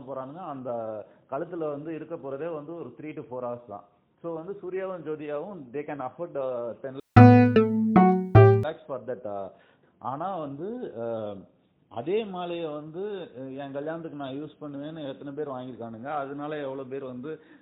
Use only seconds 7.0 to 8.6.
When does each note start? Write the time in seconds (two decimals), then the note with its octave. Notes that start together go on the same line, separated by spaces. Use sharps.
7.16 A2 B3
7.56 A3
7.96 F#3 F#4
8.35 A2 G4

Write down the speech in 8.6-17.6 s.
lakhs for that ஆனால் வந்து அதே மாலையை வந்து என் கல்யாணத்துக்கு நான் யூஸ் பண்ணுவேன்னு எத்தனை பேர் வாங்கியிருக்கானுங்க. அதனால எவ்வளோ பேர் வந்து